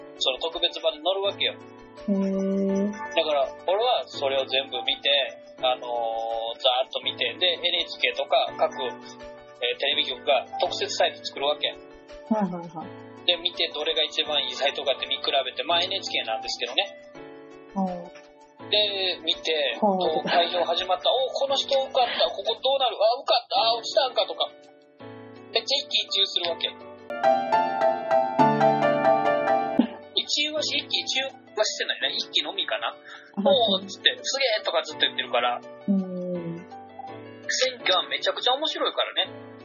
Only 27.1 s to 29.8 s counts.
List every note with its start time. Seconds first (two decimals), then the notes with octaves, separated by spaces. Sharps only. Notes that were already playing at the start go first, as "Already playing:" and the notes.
Already playing: D5 F5
27.23 E5 G5
27.52 F5 A5
27.81 E5 G5
28.11 E5 G5
28.39 D3 A3 D4 F5 A5
28.60 E5 G5
28.82 D5 F5
29.04 E5 G5
29.25 D5 F5
29.47 E5 G5